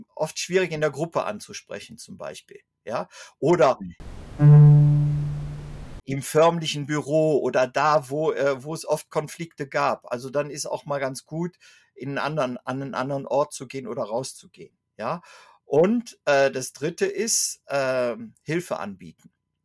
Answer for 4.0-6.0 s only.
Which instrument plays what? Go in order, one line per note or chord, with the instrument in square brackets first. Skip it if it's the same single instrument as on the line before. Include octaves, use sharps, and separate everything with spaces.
[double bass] D3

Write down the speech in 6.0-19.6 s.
im förmlichen Büro oder da, wo, äh, wo es oft Konflikte gab. Also dann ist auch mal ganz gut, in einen anderen, an einen anderen Ort zu gehen oder rauszugehen, ja. Und äh, das dritte ist äh, Hilfe anbieten,